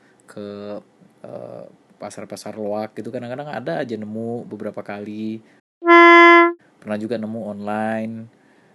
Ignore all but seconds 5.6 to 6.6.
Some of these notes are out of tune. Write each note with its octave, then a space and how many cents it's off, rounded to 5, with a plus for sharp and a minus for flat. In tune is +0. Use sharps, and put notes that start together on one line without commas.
F4 -40